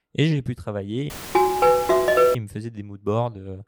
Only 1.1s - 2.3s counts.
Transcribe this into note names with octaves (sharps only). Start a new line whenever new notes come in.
F#4 G#5
B4 G#5
F#4 E5
D#5
B4